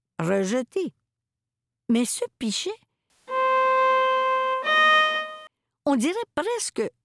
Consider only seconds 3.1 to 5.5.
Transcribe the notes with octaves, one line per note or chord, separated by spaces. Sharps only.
C5
D#5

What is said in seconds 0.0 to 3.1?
rejetés. Mais ce pichet,